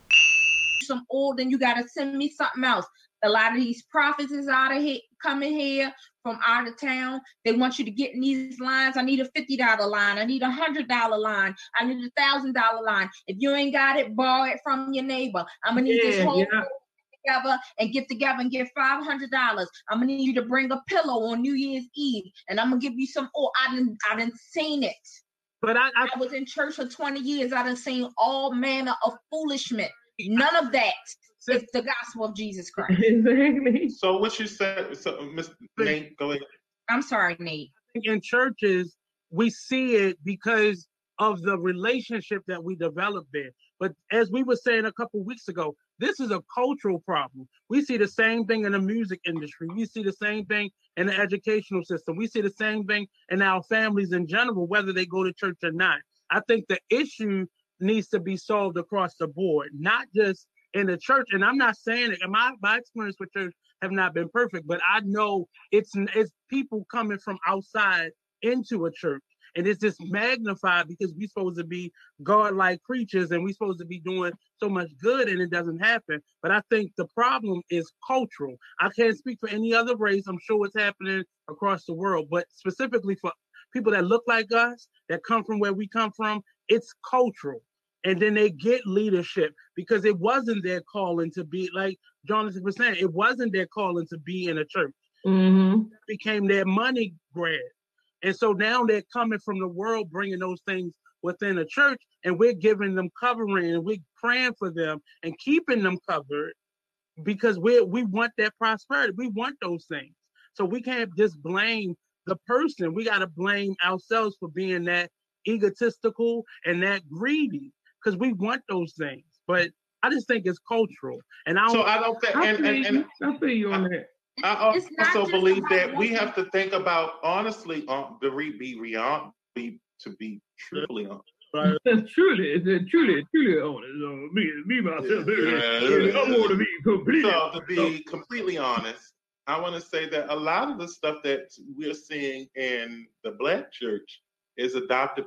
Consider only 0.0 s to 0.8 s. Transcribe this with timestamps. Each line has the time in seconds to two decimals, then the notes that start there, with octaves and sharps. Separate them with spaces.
0.11 E7 F7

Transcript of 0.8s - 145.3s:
some oil. Then you gotta send me something else. A lot of these prophets is out of here, coming here from out of town. They want you to get in these lines. I need a fifty dollar line. I need a hundred dollar line. I need a thousand dollar line. If you ain't got it, borrow it from your neighbor. I'm gonna need yeah, this whole. Yeah together and get together and get five hundred dollars. I'm gonna need you to bring a pillow on New Year's Eve, and I'm gonna give you some. Oh, I didn't, I didn't seen it. But I, I, I was in church for 20 years. I done seen all manner of foolishness. None of that is the gospel of Jesus Christ. so what you said, so Mr. Nate, go ahead. I'm sorry, Nate. In churches, we see it because of the relationship that we develop there. But as we were saying a couple weeks ago, this is a cultural problem. We see the same thing in the music industry. We see the same thing in the educational system. We see the same thing in our families in general, whether they go to church or not. I think the issue needs to be solved across the board, not just in the church. And I'm not saying it. My my experience with church have not been perfect, but I know it's it's people coming from outside into a church and it's just magnified because we're supposed to be God-like creatures and we're supposed to be doing so much good and it doesn't happen. But I think the problem is cultural. I can't speak for any other race. I'm sure it's happening across the world, but specifically for people that look like us, that come from where we come from, it's cultural. And then they get leadership because it wasn't their calling to be like Jonathan was saying, it wasn't their calling to be in a church. Mm-hmm. It became their money grab. And so now they're coming from the world, bringing those things within the church, and we're giving them covering and we're praying for them and keeping them covered because we we want that prosperity. We want those things. So we can't just blame the person. We got to blame ourselves for being that egotistical and that greedy because we want those things. But I just think it's cultural. And I so I don't think and, and, and, I feel you on that. I also believe that we have to think about honestly, um, to be beyond, be to be truly honest. Right. truly, truly, truly honest. Uh, me, me myself, yeah. I want to be completely. So to be completely honest, I want to say that a lot of the stuff that we're seeing in the black church is adopted